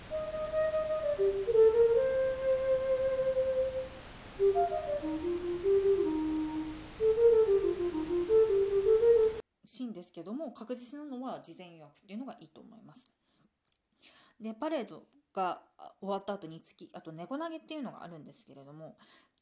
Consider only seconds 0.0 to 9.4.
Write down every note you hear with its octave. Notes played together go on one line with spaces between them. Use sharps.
D#5
D#5
D#5
D#5
D#5
D5
G4
A#4
A4
A#4
A#4
C5
G4
F5
D#5
D5
D#4
F4
F4
G4
G4
F4
D#4
A4
A#4
A4
G4
F4
F4
D#4
F4
A4
G4
G4
A4
A#4
A4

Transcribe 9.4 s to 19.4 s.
しいんですけども、確実なのは事前予約っていうのがいいと思います。で、パレードが終わった後につき、あと猫投げっていうのがあるんですけれども、